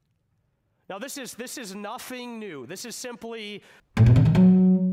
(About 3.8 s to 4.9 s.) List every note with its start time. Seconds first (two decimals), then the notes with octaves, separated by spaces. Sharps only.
3.97 A2
4.06 B2
4.16 D3
4.25 D#3
4.35 F#3